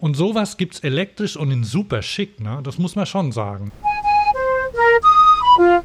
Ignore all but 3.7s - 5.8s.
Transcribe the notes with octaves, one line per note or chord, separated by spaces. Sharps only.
G#5
G#5
C5
A#4
D#6
B5
F4